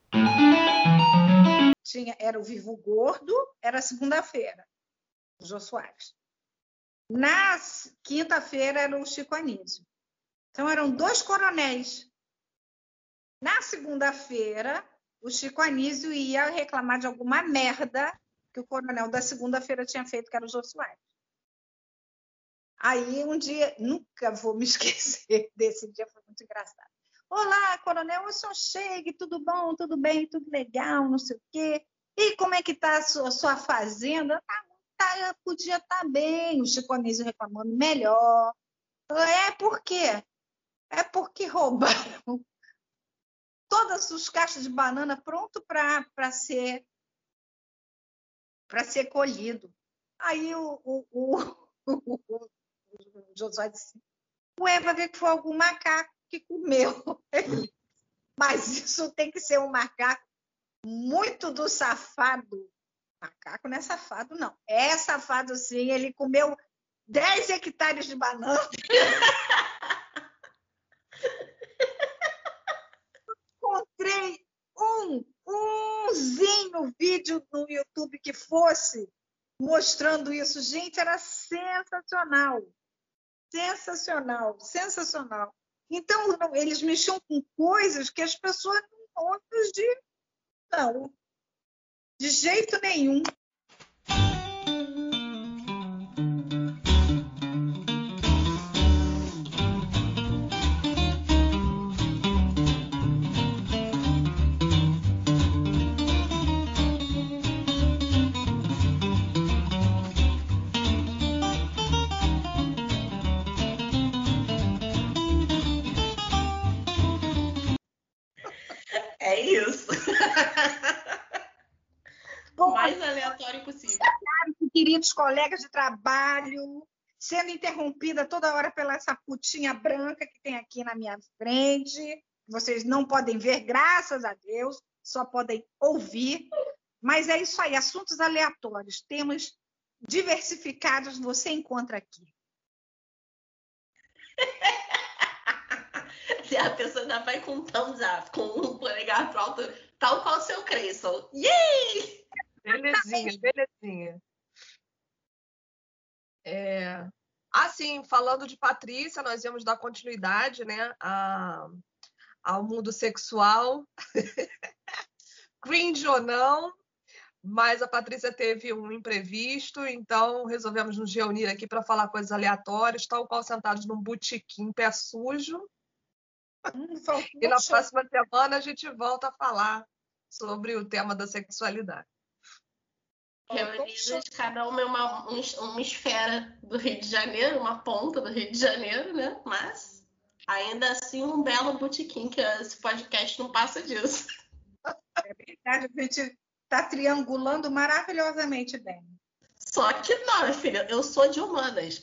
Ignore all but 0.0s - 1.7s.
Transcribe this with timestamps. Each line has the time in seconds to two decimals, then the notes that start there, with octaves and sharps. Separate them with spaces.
0.14 A2
0.26 G#5
0.38 D4
0.52 E4
0.69 G#5
0.85 E3
0.99 A#5
1.13 F3
1.28 F#3
1.45 E4
1.59 C#4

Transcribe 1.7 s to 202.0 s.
tinha, era o Vivo Gordo, era segunda-feira, o Jô Soares. Na quinta-feira era o Chico Anísio. Então eram dois coronéis. Na segunda-feira, o Chico Anísio ia reclamar de alguma merda que o coronel da segunda-feira tinha feito, que era o Soares. Aí um dia, nunca vou me esquecer desse dia, foi muito engraçado. Olá, coronel, eu sou chegue, tudo bom, tudo bem, tudo legal, não sei o quê. E como é que está a sua, sua fazenda? Ah, tá, podia estar tá bem, o chiconeses reclamando melhor. É por quê? É porque roubaram todas as caixas de banana pronto para ser para ser colhido. Aí o, o, o, o, o Josué disse, ué, vai ver que foi algum macaco que comeu. Mas isso tem que ser um macaco muito do safado. Macaco não é safado, não. É safado sim, ele comeu 10 hectares de banana. Encontrei um, umzinho vídeo no YouTube que fosse mostrando isso. Gente, era sensacional. Sensacional, sensacional. Então, eles mexiam com coisas que as pessoas não outras de. Não, de jeito nenhum. Colegas de trabalho, sendo interrompida toda hora pela essa putinha branca que tem aqui na minha frente. Vocês não podem ver, graças a Deus, só podem ouvir. Mas é isso aí, assuntos aleatórios, temas diversificados você encontra aqui. a pessoa ainda vai com um thumbs up, com um polegar pro alto, tal qual o seu Creyson. Yay! Belezinha, belezinha. É... Assim, falando de Patrícia, nós íamos dar continuidade né, a, ao mundo sexual. Cringe ou não, mas a Patrícia teve um imprevisto, então resolvemos nos reunir aqui para falar coisas aleatórias, tal qual sentados num botequim pé sujo. Hum, e na próxima semana a gente volta a falar sobre o tema da sexualidade. Reunidas, cada uma é uma, uma esfera do Rio de Janeiro, uma ponta do Rio de Janeiro, né? Mas ainda assim um belo botequim, que esse podcast não passa disso. É verdade, a gente está triangulando maravilhosamente bem. Só que não, filha, eu sou de humanas.